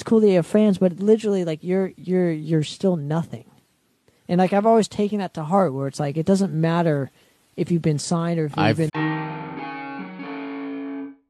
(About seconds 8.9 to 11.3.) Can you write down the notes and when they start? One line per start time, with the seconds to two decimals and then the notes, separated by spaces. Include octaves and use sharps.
8.94 F2 D#3 G4 A5
9.57 C#4 G#4 G#5
9.99 F#3
10.19 C#4 A4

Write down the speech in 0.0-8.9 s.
it's cool that you have fans, but literally, like you're you're you're still nothing. And like I've always taken that to heart, where it's like it doesn't matter if you've been signed or if you've I been.